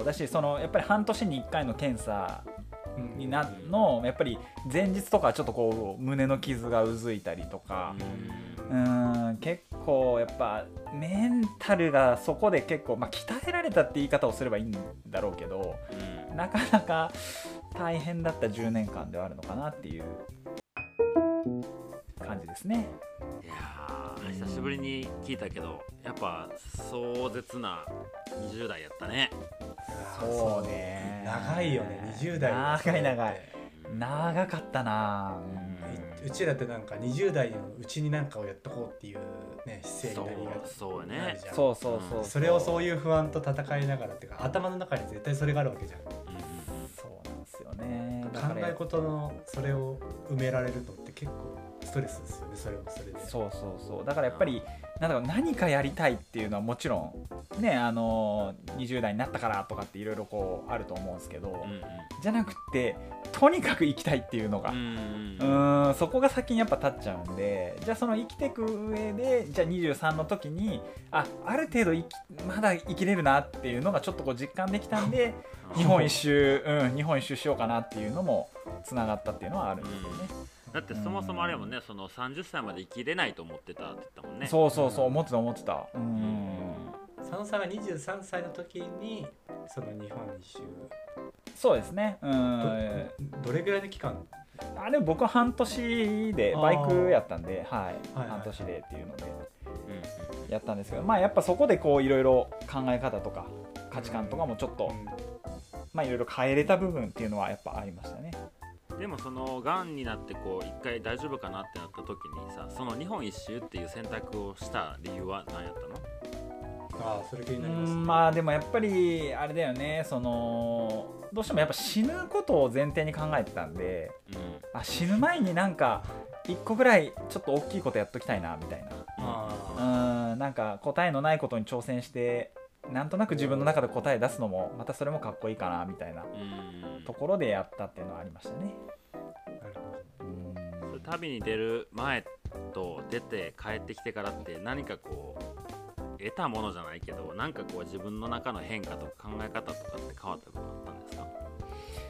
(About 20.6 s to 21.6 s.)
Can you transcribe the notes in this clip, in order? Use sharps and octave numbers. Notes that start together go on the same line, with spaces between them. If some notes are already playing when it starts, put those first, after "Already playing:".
D#7
A#4
E4
B2